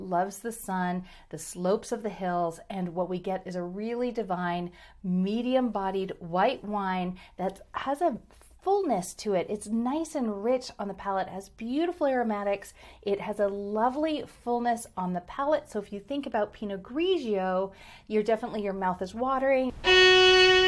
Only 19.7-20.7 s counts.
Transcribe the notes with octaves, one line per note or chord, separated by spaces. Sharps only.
F#4